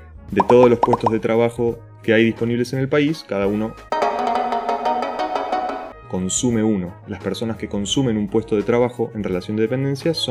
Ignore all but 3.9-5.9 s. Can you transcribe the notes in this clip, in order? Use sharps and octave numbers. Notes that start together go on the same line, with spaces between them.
D#4
A#3 C#4
B3
A#3
B3
A#3
A#3 C#4
B3 D#4
C#4 E4
D#4 F#4
C#4 E4
D#4 F#4
C#4 E4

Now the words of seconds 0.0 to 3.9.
de todos los puestos de trabajo que hay disponibles en el país, cada uno